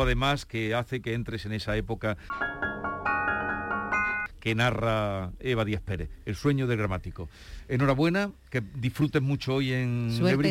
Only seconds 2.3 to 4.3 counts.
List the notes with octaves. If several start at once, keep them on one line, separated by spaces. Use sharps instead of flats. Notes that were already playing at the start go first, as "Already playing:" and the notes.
Already playing: C#6 F6
F6 G#6
F6 G#6
C#6 F6
G#5 C#6 D#6 F6 F#6 A#6 D#7
F6 G#6
F#6
F6 G#6
C#6 F6
C6 D#6 F#6 C7 D#7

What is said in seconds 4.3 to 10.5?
que narra Eva Díaz Pérez, El sueño del gramático. Enhorabuena, que disfrutes mucho hoy en Suerte